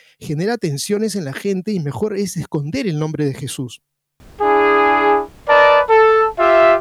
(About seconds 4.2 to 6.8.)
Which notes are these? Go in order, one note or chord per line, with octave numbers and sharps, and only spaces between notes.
D4 E4 G#4
A#4 B4 D5 D#5 A5
A4
F4 G4 E5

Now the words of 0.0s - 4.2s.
genera tensiones en la gente y mejor es esconder el nombre de Jesús.